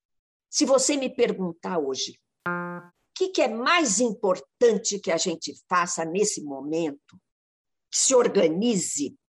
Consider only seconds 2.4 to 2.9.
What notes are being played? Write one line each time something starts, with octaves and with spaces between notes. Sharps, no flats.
F3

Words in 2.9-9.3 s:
que, que é mais importante que a gente faça nesse momento? Se organize,